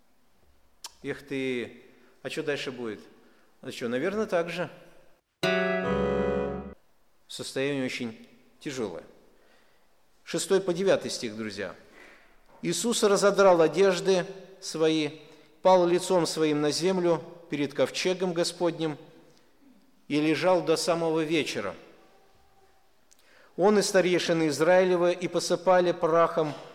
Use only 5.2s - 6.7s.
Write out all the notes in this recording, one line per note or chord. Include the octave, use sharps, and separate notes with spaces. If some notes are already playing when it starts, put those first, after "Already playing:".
F#3 G4 E5
C#2 C#3 G3 B4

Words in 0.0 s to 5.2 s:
Эх ты, а что дальше будет? А что, наверное, так же.